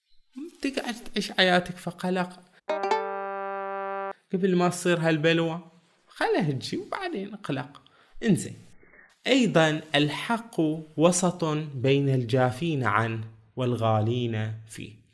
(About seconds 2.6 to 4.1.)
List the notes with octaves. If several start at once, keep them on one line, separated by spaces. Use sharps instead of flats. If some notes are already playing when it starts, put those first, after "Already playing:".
G3 D#4
G4
A4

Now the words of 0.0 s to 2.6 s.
تقعد تعيش حياتك في قلق